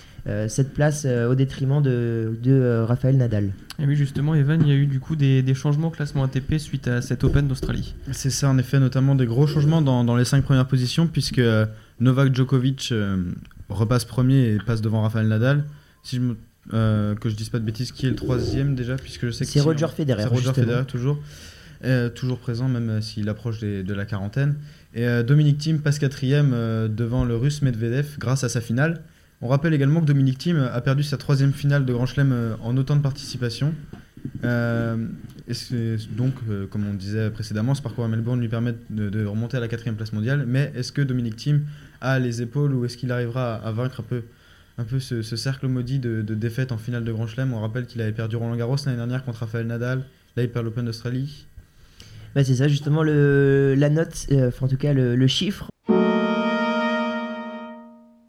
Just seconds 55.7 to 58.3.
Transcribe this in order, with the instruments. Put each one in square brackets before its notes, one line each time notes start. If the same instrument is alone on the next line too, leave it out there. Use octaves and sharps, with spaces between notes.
[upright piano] F#3 A3 [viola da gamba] A#3 A#4 D#5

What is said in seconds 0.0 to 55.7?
euh, cette place euh, au détriment de, de euh, Raphaël Nadal. Et oui, justement, Evan, il y a eu du coup des, des changements au classement ATP suite à cet Open d'Australie. C'est ça, en effet, notamment des gros changements dans, dans les cinq premières positions, puisque Novak Djokovic euh, repasse premier et passe devant Rafael Nadal. Si je me- euh, que je dise pas de bêtises, qui est le troisième déjà, puisque je sais que C'est si Roger on- Federer, C'est Roger justement. Federer toujours, Euh, toujours présent même euh, s'il approche des- de la quarantaine. Et Dominic Thiem passe quatrième devant le Russe Medvedev grâce à sa finale. On rappelle également que Dominic Thiem a perdu sa troisième finale de Grand Chelem en autant de participation. Et c'est- donc, comme on disait précédemment, ce parcours à Melbourne lui permet de, de remonter à la quatrième place mondiale. Mais est-ce que Dominic Thiem a les épaules ou est-ce qu'il arrivera à, à vaincre un peu, un peu ce, ce cercle maudit de, de défaites en finale de Grand Chelem On rappelle qu'il avait perdu Roland Garros l'année dernière contre Rafael Nadal. Là, il perd l'Open d'Australie. Bah, c'est ça, justement, le, la note, euh, enfin, en tout cas, le, le chiffre